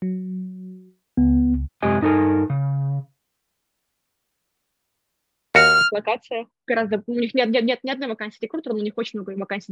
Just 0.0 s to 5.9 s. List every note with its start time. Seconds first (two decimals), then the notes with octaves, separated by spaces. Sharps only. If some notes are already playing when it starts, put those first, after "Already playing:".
0.02 F#3
1.17 C#2 B3
1.82 F#2 C3 G#3 G4 D#5 G#5
2.01 G2 D#4 A4 A#4 G#5
2.50 C#3
5.55 D#2 F#4 F6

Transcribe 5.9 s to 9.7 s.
локациях. Гораздо... У них нет, нет, нет ни одной вакансии рекрутера, но у них очень много вакансий